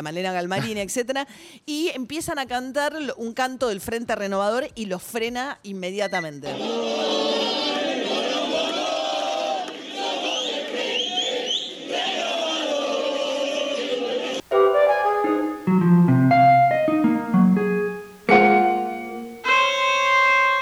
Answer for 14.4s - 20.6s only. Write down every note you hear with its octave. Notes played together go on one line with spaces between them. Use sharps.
G4 B4 C5 E5
D5
G#5
G#4
D#4 C5
F#3
F3
C3
F5
D#5
D#4
A#3
F#3
G#4
G#3 A#3 F4 G#4 C5 F#5 C#7
C5 C#5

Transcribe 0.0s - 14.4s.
Malena Galmarini, etcétera, y empiezan a cantar un canto del Frente Renovador y lo frena inmediatamente.